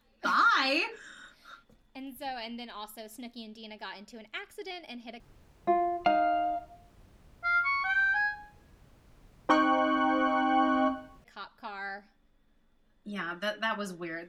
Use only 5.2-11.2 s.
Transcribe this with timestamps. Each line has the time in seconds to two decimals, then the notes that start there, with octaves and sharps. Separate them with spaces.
5.67 F4
6.06 D#4 F5
7.44 F5
7.64 C#6
7.84 G5
8.14 G#5
9.49 C4 D#4 G5 C#6 F#6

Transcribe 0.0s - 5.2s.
bye. And so, and then also Snooki and Deena got into an accident and hit a